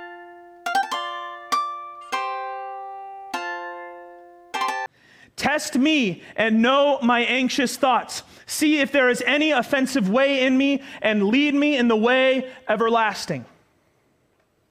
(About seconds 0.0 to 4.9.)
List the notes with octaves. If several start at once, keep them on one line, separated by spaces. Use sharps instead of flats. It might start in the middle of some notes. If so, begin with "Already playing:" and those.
Already playing: F4 A5
F5
G5
A5
F4 D5 C6
D6
G4 C5 C6
F4 C5 A5
G4 C5 A5
C6
A5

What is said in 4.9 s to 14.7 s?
Test me and know my anxious thoughts. See if there is any offensive way in me, and lead me in the way everlasting.